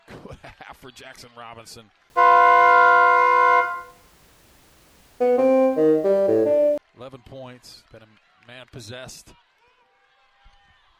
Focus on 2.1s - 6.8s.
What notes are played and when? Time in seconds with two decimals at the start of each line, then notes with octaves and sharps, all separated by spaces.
2.17 F4 B4 F5
5.20 B3
5.38 C4
5.76 D#3
6.04 G3
6.28 A2
6.45 D4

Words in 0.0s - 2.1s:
good half for Jaxson Robinson.